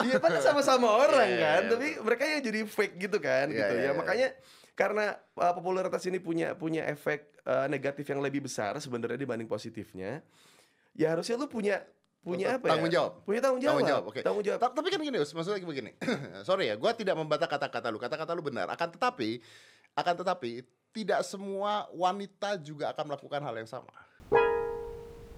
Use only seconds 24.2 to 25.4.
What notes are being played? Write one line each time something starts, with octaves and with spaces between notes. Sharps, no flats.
G#4 A#4 G#5 B5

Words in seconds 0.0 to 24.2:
Iya padahal sama-sama orang Iya, kan, iya, tapi mereka yang jadi fake gitu kan Iya, gitu iya, ya. iya. Makanya karena uh, popularitas ini punya punya efek uh, negatif yang lebih besar sebenarnya dibanding positifnya. Ya harusnya lu punya punya apa tanggung ya? jawab Punya tanggung jawab. tanggung jawab oke Tanggung jawab. Ta- tapi kan gini Us, maksudnya begini sorry ya gue tidak membantah kata-kata lu kata-kata lu benar akan tetapi akan tetapi tidak semua wanita juga akan melakukan hal yang sama